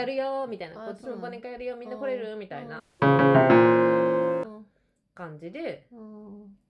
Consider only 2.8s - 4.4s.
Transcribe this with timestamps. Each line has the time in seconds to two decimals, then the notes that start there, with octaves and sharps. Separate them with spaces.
3.02 C#3 E3 A#3 C#4 F4 C5
3.19 C#3
3.34 C3
3.50 A#2